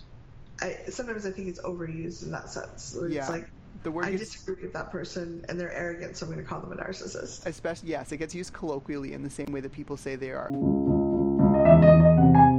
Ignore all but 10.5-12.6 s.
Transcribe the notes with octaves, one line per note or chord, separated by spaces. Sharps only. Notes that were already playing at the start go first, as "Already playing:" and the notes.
Already playing: C#3
C#2
C#2
C#2
C#2
D#5
E2 E5
D#5
E2
D#5
C3 F#5
G#5